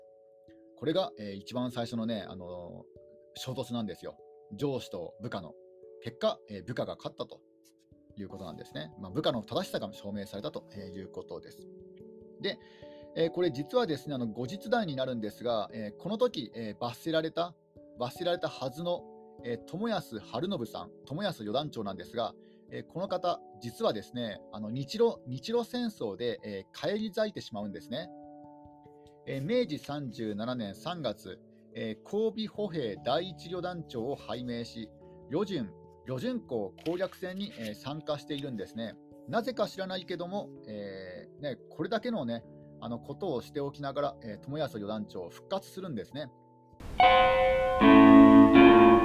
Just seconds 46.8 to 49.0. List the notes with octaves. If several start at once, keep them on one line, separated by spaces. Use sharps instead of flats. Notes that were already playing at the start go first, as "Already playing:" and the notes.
C5 F#5
A2 A3 C#4
A2 F4